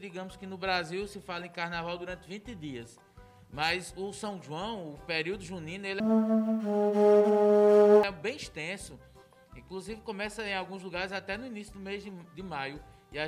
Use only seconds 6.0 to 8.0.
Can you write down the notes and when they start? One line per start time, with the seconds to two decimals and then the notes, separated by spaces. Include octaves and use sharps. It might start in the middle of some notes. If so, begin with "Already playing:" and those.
Already playing: A3
6.61 G#3
6.92 G#3
7.24 A3
7.28 G#3